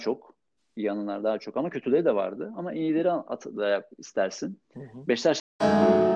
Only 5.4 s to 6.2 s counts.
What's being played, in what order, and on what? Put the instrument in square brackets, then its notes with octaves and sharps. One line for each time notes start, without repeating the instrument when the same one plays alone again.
[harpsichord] F#2 D#3 A3 D#4 [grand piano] G#3
[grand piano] F#3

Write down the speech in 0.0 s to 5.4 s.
çok iyi anılar daha çok ama kötüleri de vardı. Ama iyileri atarak istersin. Hı hı. Beşiktaş